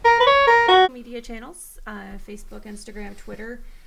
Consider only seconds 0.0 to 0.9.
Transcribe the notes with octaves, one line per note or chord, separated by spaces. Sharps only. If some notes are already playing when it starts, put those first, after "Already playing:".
A#4
B4
C#5
A#4
F#4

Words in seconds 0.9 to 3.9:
media channels, uh, Facebook, Instagram, Twitter,